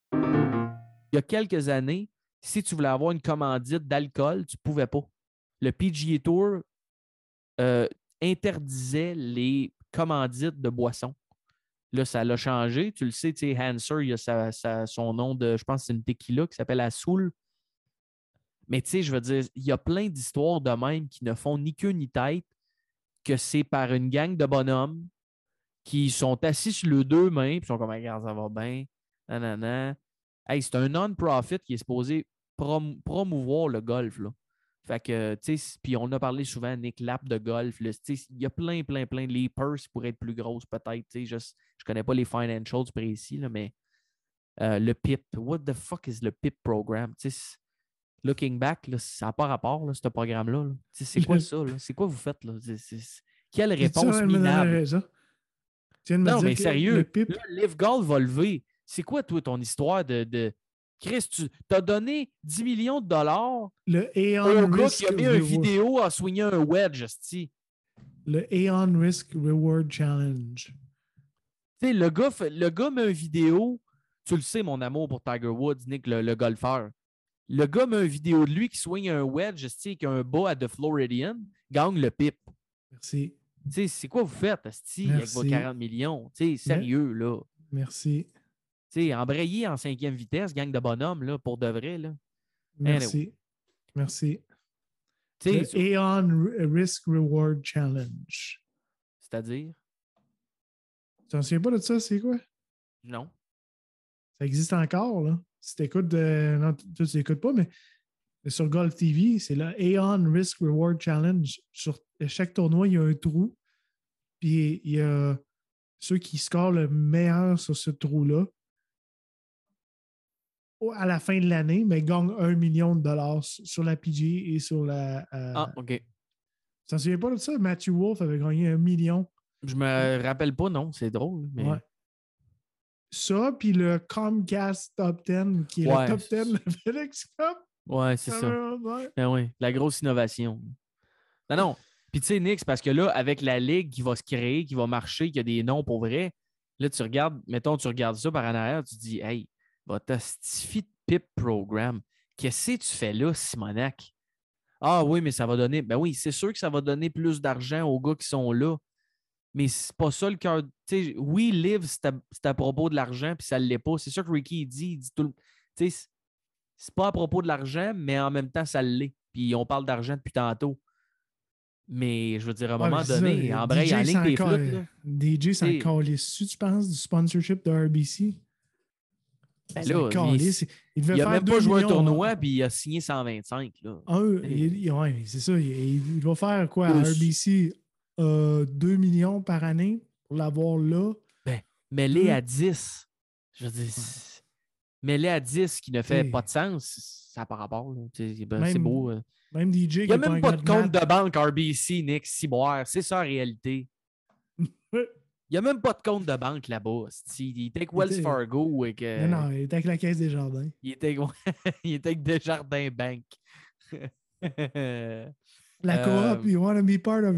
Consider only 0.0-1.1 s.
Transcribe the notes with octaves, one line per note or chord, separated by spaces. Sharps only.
C3 D#3
C3 D#3
A#2 D3
C3
A#2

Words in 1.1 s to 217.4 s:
y a quelques années, si tu voulais avoir une commandite d'alcool, tu ne pouvais pas. Le PGA Tour euh, interdisait les commandites de boissons. Là, ça l'a changé. Tu le sais, tu sais, Hanser, il a son nom de, je pense c'est une tequila qui s'appelle Azul. Mais tu sais, je veux dire, il y a plein d'histoires de même qui ne font ni queue ni tête, que c'est par une gang de bonhommes qui sont assis sur le deux mains, puis sont comme, regarde, ça va bien. Nanana. Hey, c'est un non-profit qui est supposé prom- promouvoir le golf. Fait que, tu sais, puis on a parlé souvent, Nick Lap de golf. là, tu sais, Il y a plein, plein, plein. Les purses pourraient être plus grosses, peut-être. tu sais, Je ne connais pas les financials précis, là, mais euh, le PIP. What the fuck is le PIP program? Tu sais, looking back, là, ça n'a pas rapport, là, ce programme-là. là. Tu sais, C'est quoi ça? C'est quoi vous faites? Là? C'est- Quelle réponse minable? Non, mais sérieux, Le pip, là, Live Golf va lever. C'est quoi, toi, ton histoire de. de... Chris, tu as donné 10 millions de dollars le au gars Risk qui a mis une vidéo à swinguer un wedge, esti. Le Aeon Risk Reward Challenge. Tu sais, le gars, le gars met une vidéo. Tu le sais, mon amour pour Tiger Woods, Nick, le, le golfeur. Le gars met une vidéo de lui qui swing un wedge, esti, avec un bas à The Floridian, gagne le pip. Merci. Tu sais, c'est quoi vous faites, esti, avec vos 40 millions? Tu sais, sérieux, là. Merci. Tu embrayer en cinquième vitesse, gang de bonhomme, là, pour de vrai, là. Merci. Merci. Tu Le sais, Aeon Risk Reward Challenge. c'est-à-dire? Tu t'en souviens pas de ça, c'est quoi? Non. Ça existe encore, là. Si t'écoutes de. Non, tu tu l'écoutes pas, mais sur Golf TV, c'est le Aeon Risk Reward Challenge. Sur chaque tournoi, il y a un trou. Puis il y a ceux qui scorent le meilleur sur ce trou-là à la fin de l'année, mais gagnent un million de dollars sur la PG et sur la. euh, Ah, OK. Tu t'en souviens pas de ça? Matthew Wolf avait gagné un million. Je me rappelle pas, non. C'est drôle. Mais... Ouais. Ça, puis le Comcast Top 10, qui est Ouais. le top 10 de FedEx Cup. Ouais, c'est ça. Ouais. Ben oui, la grosse innovation. Non, non. Puis tu sais, Nick, c'est parce que là, avec la ligue qui va se créer, qui va marcher, qui a des noms pour vrai, là, tu regardes, mettons, tu regardes ça par en arrière, tu te dis, hey, votre astifi de PIP programme, qu'est-ce que tu fais là, Simonac? Ah oui, mais ça va donner. Ben oui, c'est sûr que ça va donner plus d'argent aux gars qui sont là. Mais c'est pas ça le cœur. Oui, Live, c'est à, propos de l'argent, puis ça ne l'est pas. C'est sûr que Ricky, il dit, il dit tout le. C'est pas à propos de l'argent, mais en même temps, ça l'est. Puis on parle d'argent depuis tantôt. Mais je veux dire, à un Ouais, moment donné, ça, en ligne s'en des ca- flûtes. là. DJ s'en T'sais- calisse-tu, tu penses, du sponsorship de RBC? Ben là, il- il, devait a faire même pas 2 joué un tournoi, puis il a signé 125. Là. Un, il, il- ouais, c'est ça. Il, il doit faire quoi? À. RBC? Euh, 2 millions par année pour l'avoir là? Mets-les Hmm. à 10. Je veux dire, c'est- mets-les à 10 qui ne fait pas de sens. Ça n'a pas rapport. sais, ben, Même C'est beau. euh. Même DJ. Il n'y a même pas de compte de banque RBC, Nick Ciboire. C'est ça la réalité. Il n'y a même pas de compte de banque là-bas. Il était avec Wells Fargo. Et que... Non, non, il était avec la caisse des jardins. Il était, il était avec Desjardins Bank. La Euh, coop, you want to be part of